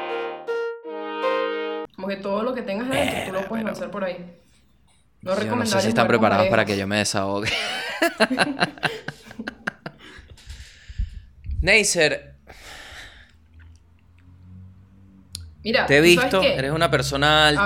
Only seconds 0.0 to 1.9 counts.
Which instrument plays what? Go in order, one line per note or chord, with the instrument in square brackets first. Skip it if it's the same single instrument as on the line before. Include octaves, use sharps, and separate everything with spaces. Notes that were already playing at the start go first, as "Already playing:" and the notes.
Already playing: [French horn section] D#2 D#3 C4 F4
[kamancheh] A#4
A#4
[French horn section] G#3 D#4 A#4
[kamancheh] C5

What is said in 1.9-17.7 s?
Como que todo lo que tengas adentro, tú lo puedes lanzar por ahí. No Yo no sé recomendable si están jugar con preparados para parejas. que yo me desahogue. Neisser, Mira, te he ¿tú sabes visto, eres una persona alta.